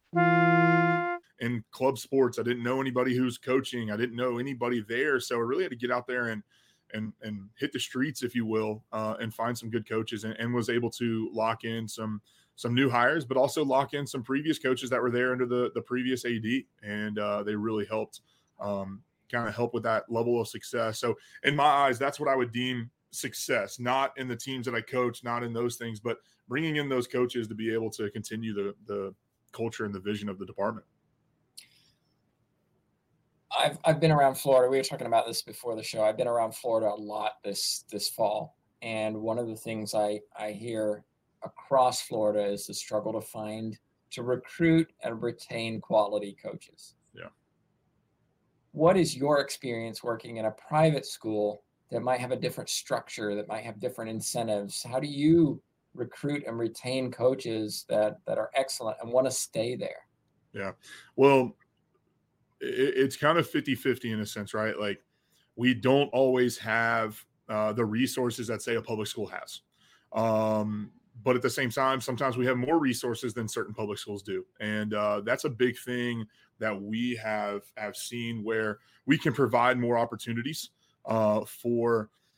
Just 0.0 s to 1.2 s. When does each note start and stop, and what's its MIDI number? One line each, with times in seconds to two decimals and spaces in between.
0.15 0.98 52
0.15 1.14 65